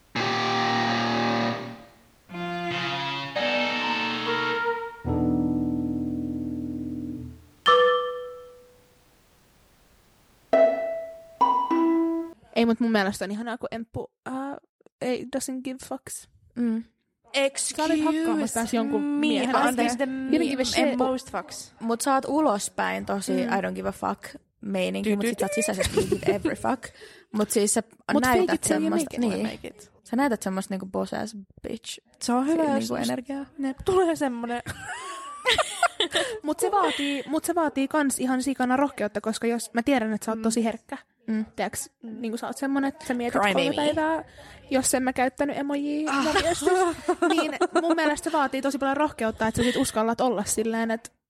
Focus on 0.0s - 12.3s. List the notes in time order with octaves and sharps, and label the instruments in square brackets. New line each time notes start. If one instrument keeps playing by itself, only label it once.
[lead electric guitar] A#2 G4
[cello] F3 F4
[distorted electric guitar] C#3
[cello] B3 [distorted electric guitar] D#4 A4 [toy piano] D5 F#5 G#5
[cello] A#3 [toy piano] A#5 C6
[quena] A#4 [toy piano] B5 C#6 D#6
[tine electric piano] E2 B2 B3 D4 D#4 A4
[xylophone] B4 D6 E6 A6 G7
[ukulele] E5
B5
E4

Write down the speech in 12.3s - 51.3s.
Ei, mutta mun mielestä on ihanaa, kun Emppu uh, ei doesn't give fucks. Mm. Sä olit hakkaamassa taas jonkun miehen. Anteeksi, and most fucks. Mut sä oot ulospäin tosi mm. I don't give a fuck meininki, mut sit sä oot sisäisesti every fuck. Mut siis sä Mut näytät semmoista, niin, sä näytät semmoista niinku boss ass bitch Se on hyvä, niinku energiaa. ne tulee semmonen... Mut se vaatii, mut se vaatii kans ihan sikana rohkeutta, koska jos mä tiedän, että sä oot tosi herkkä. Mm. Tiedätkö, niin kuin sä oot semmonen, että sä mietit Cry kolme baby. päivää, jos en mä käyttänyt emojia ah. niin mun mielestä se vaatii tosi paljon rohkeutta, että sä sit uskallat olla silleen, että